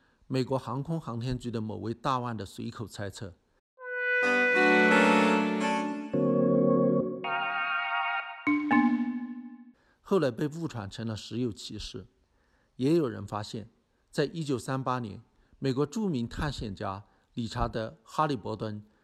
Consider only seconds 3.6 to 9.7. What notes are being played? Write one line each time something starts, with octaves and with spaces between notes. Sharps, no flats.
B4
G2 B3
F#3 A3 D4 F#4
A#3 C#4 A4
C#4 D4
D3 F#3 A#3 C4 C#5
F5 G5 A#5 C#6 D#6 F6
D4
A#3 B3 D4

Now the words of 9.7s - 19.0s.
后来被误传成了实有其事。也有人发现。在一九三八年，美国著名探险家理查德·哈利伯顿